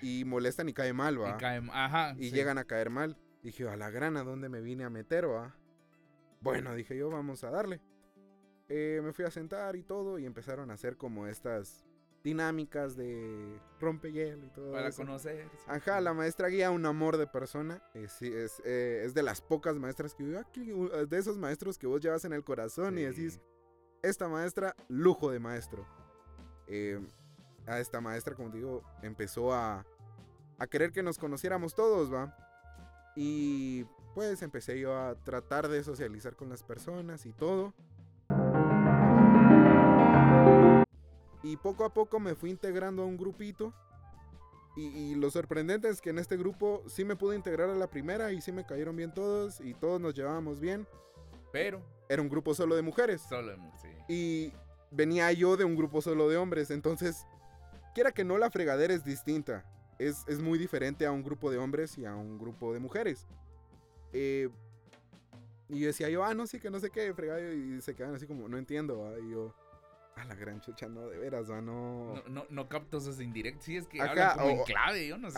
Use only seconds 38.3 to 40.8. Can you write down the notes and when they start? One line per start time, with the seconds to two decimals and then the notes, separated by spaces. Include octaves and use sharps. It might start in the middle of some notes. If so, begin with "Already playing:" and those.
Already playing: G#1 C#2 G3 G#3
38.38 C3
38.54 D#3
38.70 G#3
38.86 C#2
39.02 F2 G#3
39.11 A#3
39.18 F2 G#3
39.30 A#3
39.34 C#3 G#3
39.50 G3 D#4
39.66 F2
39.83 F2
39.99 A#3
40.14 C#2
40.30 C3
40.46 F3 G4
40.62 A#3 F4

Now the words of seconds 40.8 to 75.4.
Y poco a poco me fui integrando a un grupito. Y, y lo sorprendente es que en este grupo sí me pude integrar a la primera y sí me cayeron bien todos y todos nos llevábamos bien. Pero, Era un grupo solo de mujeres. solo en- sí. Y venía yo de un grupo solo de hombres. Entonces, quiera que no, la fregadera es distinta. Es, es muy diferente a un grupo de hombres y a un grupo de mujeres. Eh, y decía yo, ah, no, sí, que no sé qué, fregado. Y se quedan así como, no entiendo. Y yo, a la gran chucha, no, de veras, ¿va? no. No, no, no capto esos indirectos. Sí, es que Ajá, hablan como en o- clave, yo no sé.